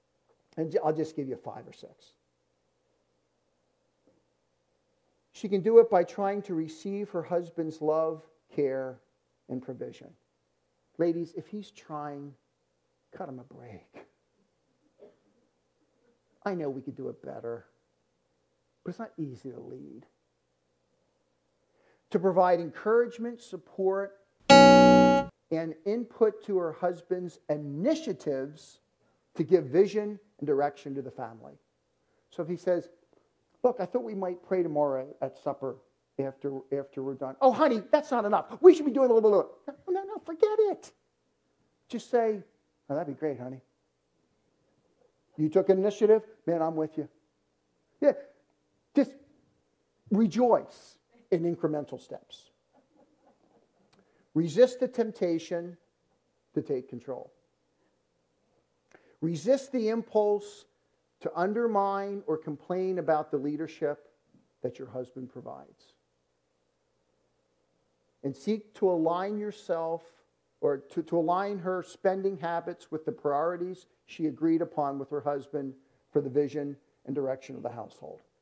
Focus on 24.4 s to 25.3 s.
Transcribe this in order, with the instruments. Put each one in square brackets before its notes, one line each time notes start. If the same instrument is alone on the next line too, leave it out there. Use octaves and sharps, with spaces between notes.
[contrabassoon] B1 [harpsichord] C#4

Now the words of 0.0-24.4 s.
And I'll just give you five or six. She can do it by trying to receive her husband's love, care, and provision. Ladies, if he's trying, cut him a break. I know we could do it better, but it's not easy to lead. To provide encouragement, support,